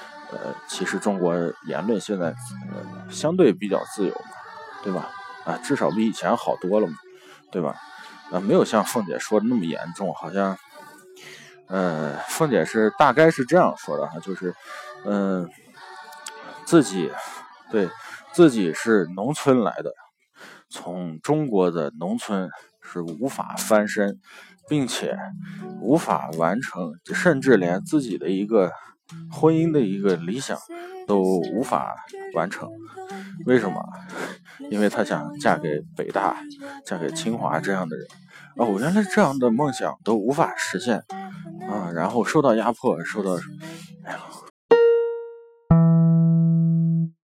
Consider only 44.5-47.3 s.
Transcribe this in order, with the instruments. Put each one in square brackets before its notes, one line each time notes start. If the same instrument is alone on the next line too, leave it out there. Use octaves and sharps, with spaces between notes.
[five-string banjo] A#4
[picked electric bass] E3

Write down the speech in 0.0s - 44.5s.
呃，其实中国言论现在呃相对比较自由嘛，对吧？啊，至少比以前好多了嘛，对吧？啊，没有像凤姐说的那么严重，好像，呃，凤姐是大概是这样说的哈，就是，嗯，自己对自己是农村来的。从中国的农村是无法翻身，并且无法完成，甚至连自己的一个婚姻的一个理想都无法完成。为什么？因为她想嫁给北大、嫁给清华这样的人。哦，原来这样的梦想都无法实现啊！然后受到压迫，受到，哎呀，